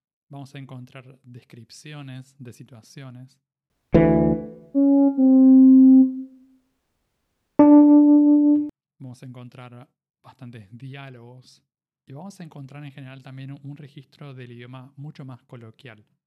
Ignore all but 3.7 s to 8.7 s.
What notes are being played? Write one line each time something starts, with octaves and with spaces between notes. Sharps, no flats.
D2 E3
C#4
C4
D4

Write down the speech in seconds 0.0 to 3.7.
vamos a encontrar descripciones de situaciones,